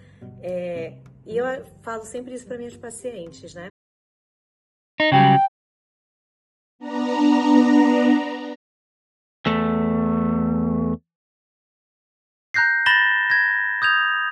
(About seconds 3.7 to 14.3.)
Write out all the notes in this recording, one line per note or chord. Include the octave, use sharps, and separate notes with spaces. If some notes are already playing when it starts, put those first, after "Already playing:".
D#4
C#3 F#3 G3 G5
B3 D4 A#5
E2 A3
A#5 F#6 G6 A#6 C7
B5 A6 A#6 E7 G7
G#6 A#6
D#6 G6 G#6 F7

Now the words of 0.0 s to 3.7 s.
É, e eu falo sempre isso para minhas pacientes, né?